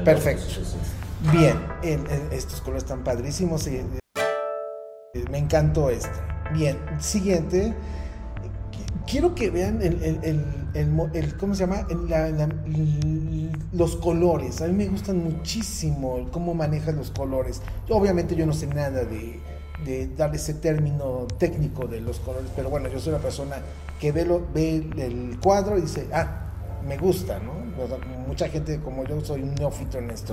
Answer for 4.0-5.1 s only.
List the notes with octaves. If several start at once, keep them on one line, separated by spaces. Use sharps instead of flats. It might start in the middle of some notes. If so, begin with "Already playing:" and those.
A4 D5 E5 G5 A5